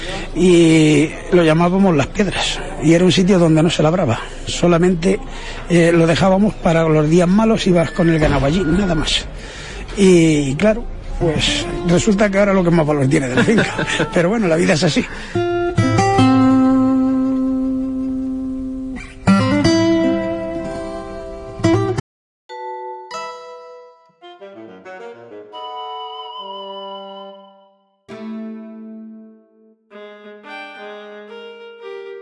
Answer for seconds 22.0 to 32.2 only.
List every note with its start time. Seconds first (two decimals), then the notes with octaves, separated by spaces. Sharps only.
22.49 F#4 B4 A5
23.11 B4 E5 B5
24.22 F4
24.40 G3
24.55 A2
24.67 F#2
24.85 F#3
25.00 A#3
25.13 A#2
25.30 G#2
25.53 A4 D#5 F#5 B5
26.38 G3
28.09 A3 E4 G4
29.91 G#3
30.44 D4 G5
30.79 G#3
31.28 A#4
31.79 G4 A#4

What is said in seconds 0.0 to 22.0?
y lo llamábamos las piedras y era un sitio donde no se labraba, solamente eh, lo dejábamos para los días malos, ibas con el ganado allí, nada más. Y claro, pues resulta que ahora lo que más valor tiene de la finca, pero bueno, la vida es así.